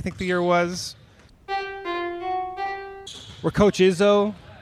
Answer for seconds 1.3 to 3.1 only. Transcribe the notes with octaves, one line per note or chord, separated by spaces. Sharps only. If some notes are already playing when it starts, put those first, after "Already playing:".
G4
F4
F#4
G4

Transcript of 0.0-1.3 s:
I think the year was,